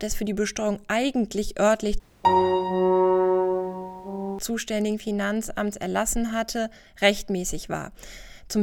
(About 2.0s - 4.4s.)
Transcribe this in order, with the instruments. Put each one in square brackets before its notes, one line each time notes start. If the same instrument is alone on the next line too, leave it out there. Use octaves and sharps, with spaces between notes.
[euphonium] F#3 [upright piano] A#5
[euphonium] F#3
G3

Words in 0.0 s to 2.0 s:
des für die Besteuerung eigentlich örtlich